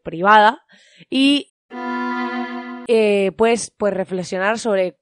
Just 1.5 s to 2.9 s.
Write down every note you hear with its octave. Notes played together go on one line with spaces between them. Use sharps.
B3 F4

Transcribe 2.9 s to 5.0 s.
eh, pues, pues reflexionar sobre